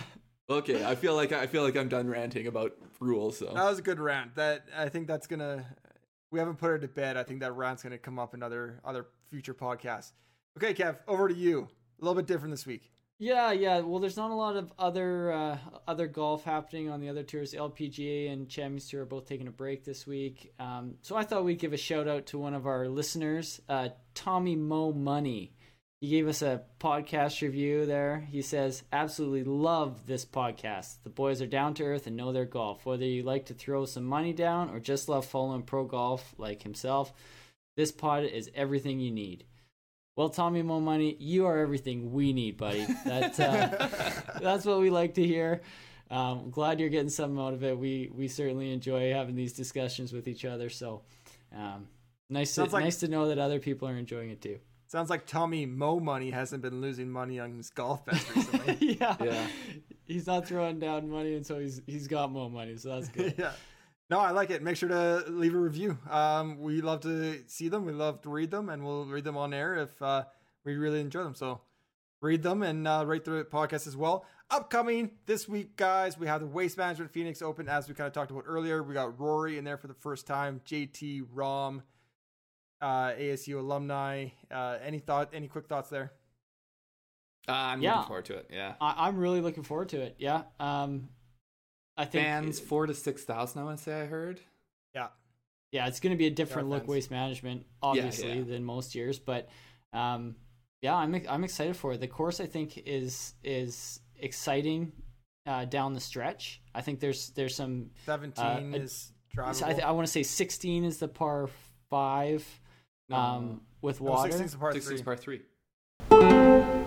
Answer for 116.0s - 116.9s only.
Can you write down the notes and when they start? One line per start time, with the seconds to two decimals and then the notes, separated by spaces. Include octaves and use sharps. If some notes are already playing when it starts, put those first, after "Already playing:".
116.11 A4
116.21 F#3
116.30 C4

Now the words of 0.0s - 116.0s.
okay. I feel like I feel like I'm done ranting about rules. So That was a good rant. That I think that's gonna. We haven't put her to bed. I think that rant's gonna come up in other other future podcasts. Okay, Kev, over to you. A little bit different this week. Yeah, yeah. Well, there's not a lot of other uh, other golf happening on the other tours. LPGA and Champions Tour are both taking a break this week. Um, so I thought we'd give a shout out to one of our listeners, uh, Tommy Mo Money. He gave us a podcast review there. He says, "Absolutely love this podcast. The boys are down to earth and know their golf. Whether you like to throw some money down or just love following pro golf like himself, this pod is everything you need." Well, Tommy Mo Money, you are everything we need, buddy. That, uh, that's what we like to hear. Um, glad you're getting something out of it. We we certainly enjoy having these discussions with each other. So um, nice to, like- nice to know that other people are enjoying it too. Sounds like Tommy Mo Money hasn't been losing money on his golf bets recently. yeah. Yeah. he's not throwing down money, and so he's he's got more money. So that's good. yeah. No, I like it. Make sure to leave a review. Um, we love to see them. We love to read them, and we'll read them on air if uh, we really enjoy them. So read them and uh, rate the podcast as well. Upcoming this week, guys, we have the Waste Management Phoenix Open, as we kind of talked about earlier. We got Rory in there for the first time, JT, Rahm, uh, ASU alumni. Uh, any thought? Any quick thoughts there? Uh, I'm Yeah. looking forward to it. Yeah, I, I'm really looking forward to it. Yeah. Um, I think fans four to six thousand. I want to say I heard. Yeah, yeah, it's going to be a different look fans. waste management, obviously, yeah. than most years. But um, yeah, I'm I'm excited for it. The course I think is is exciting uh, down the stretch. I think there's there's some. seventeen Uh, is drivable. I, th- I want to say 16 is the par five um, with water. 16 is the par Six three. is par three.